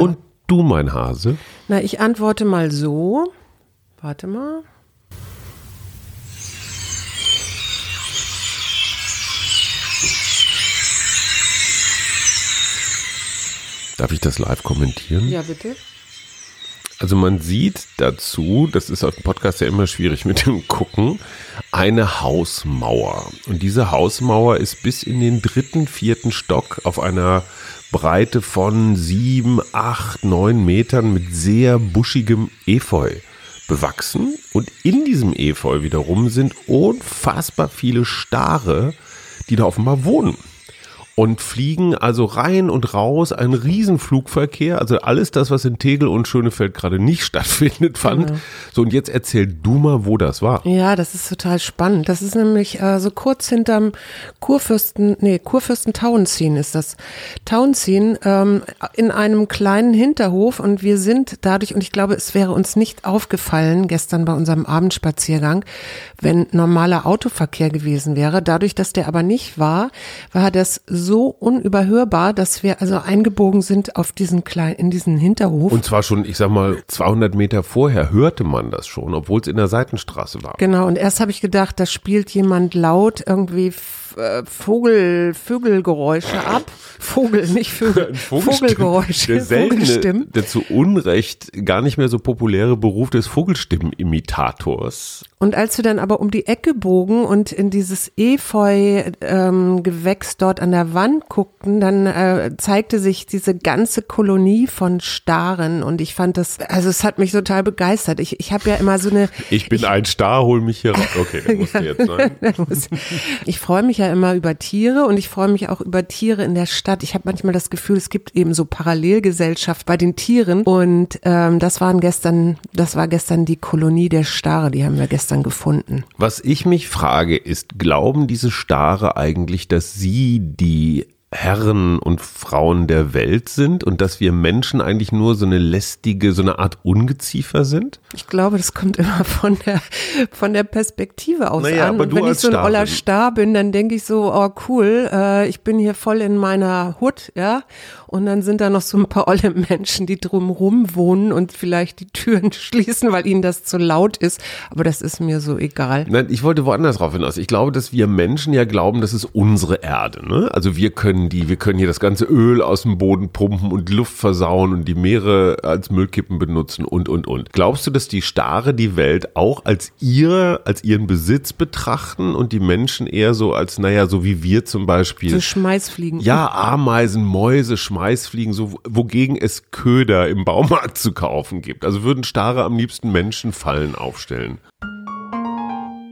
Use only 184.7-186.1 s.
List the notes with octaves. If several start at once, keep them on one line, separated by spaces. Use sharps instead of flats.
G#3 F6
C#6
A#3 C6
A#5
G#5
G5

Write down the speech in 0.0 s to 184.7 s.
Und du, mein Hase? Na, ich antworte mal so. Warte mal. Darf ich das live kommentieren? Ja, bitte. Also man sieht dazu, das ist auf dem Podcast ja immer schwierig mit dem Gucken, eine Hausmauer. Und diese Hausmauer ist bis in den dritten, vierten Stock auf einer Breite von sieben, acht, neun Metern mit sehr buschigem Efeu bewachsen. Und in diesem Efeu wiederum sind unfassbar viele Stare, die da offenbar wohnen und fliegen also rein und raus, ein Riesenflugverkehr, also alles das, was in Tegel und Schönefeld gerade nicht stattfindet, fand. Genau. So, und jetzt erzähl du mal, wo das war. Ja, das ist total spannend. Das ist nämlich äh, so kurz hinterm Kurfürsten, nee, Kurfürsten Tauenziehen ist das. Tauenziehen ähm, in einem kleinen Hinterhof und wir sind dadurch, und ich glaube, es wäre uns nicht aufgefallen gestern bei unserem Abendspaziergang, wenn normaler Autoverkehr gewesen wäre. Dadurch, dass der aber nicht war, war das so unüberhörbar, dass wir also eingebogen sind auf diesen kleinen, in diesen Hinterhof. Und zwar schon, ich sag mal, 200 Meter vorher hörte man das schon, obwohl es in der Seitenstraße war. Genau. Und erst habe ich gedacht, da spielt jemand laut irgendwie Vogel, Vögelgeräusche ab. Vogel, nicht Vögel. Vogelgeräusche. Der seltene, der zu Unrecht gar nicht mehr so populäre Beruf des Vogelstimmenimitators. Und als wir dann aber um die Ecke bogen und in dieses Efeu-Gewächs ähm, dort an der Wand guckten, dann äh, zeigte sich diese ganze Kolonie von Staren und ich fand das, also es hat mich total begeistert. Ich, ich habe ja immer so eine. Ich bin ich, ein Star, hol mich hier raus. Okay, der muss jetzt sein. ich freue mich ja immer über Tiere und ich freue mich auch über Tiere in der Stadt. Ich habe manchmal das Gefühl, es gibt eben so Parallelgesellschaft bei den Tieren und ähm, das waren gestern, das war gestern die Kolonie der Stare, die haben wir gestern gefunden. Was ich mich frage, ist, glauben diese Stare eigentlich, dass sie die Herren und Frauen der Welt sind und dass wir Menschen eigentlich nur so eine lästige, so eine Art Ungeziefer sind? Ich glaube, das kommt immer von der, von der Perspektive aus naja, an. Aber und wenn ich so ein oller Star bin, dann denke ich so, oh cool, äh, ich bin hier voll in meiner Hut, ja. Und dann sind da noch so ein paar olle Menschen, die drumrum wohnen und vielleicht die Türen schließen, weil ihnen das zu laut ist. Aber das ist mir so egal. Nein, ich wollte woanders drauf hinaus. Ich glaube, dass wir Menschen ja glauben, das ist unsere Erde. Ne? Also wir können die, wir können hier das ganze Öl aus dem Boden pumpen und Luft versauen und die Meere als Müllkippen benutzen und, und, und. Glaubst du, dass die Stare die Welt auch als ihr, als ihren Besitz betrachten und die Menschen eher so als, naja, so wie wir zum Beispiel. So Schmeißfliegen. Ja, Ameisen, Mäuse, Schmeißfliegen Schmeißfliegen, so, wogegen es Köder im Baumarkt zu kaufen gibt. Also würden Stare am liebsten Menschenfallen aufstellen.